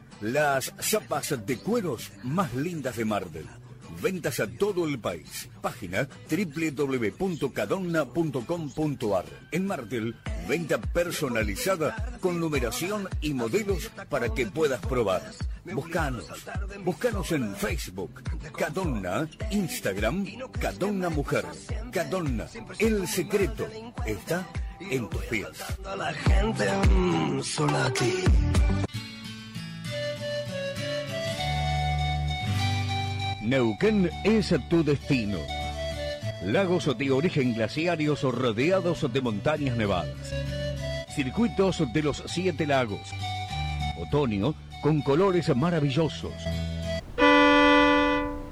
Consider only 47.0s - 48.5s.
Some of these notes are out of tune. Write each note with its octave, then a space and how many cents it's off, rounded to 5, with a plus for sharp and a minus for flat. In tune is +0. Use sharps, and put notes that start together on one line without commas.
D4 -15 B4 +15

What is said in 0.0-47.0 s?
Las zapas de cueros más lindas de Marvel. Ventas a todo el país. Página www.cadonna.com.ar. En Martel, venta personalizada con numeración y modelos para que puedas probar. Buscanos. Buscanos en Facebook. Cadonna. Instagram. Cadonna Mujer. Cadonna. El secreto está en tus pies. La gente mm, solo a ti. Neuquén es tu destino. Lagos de origen glaciarios rodeados de montañas nevadas. Circuitos de los siete lagos. Otoño con colores maravillosos.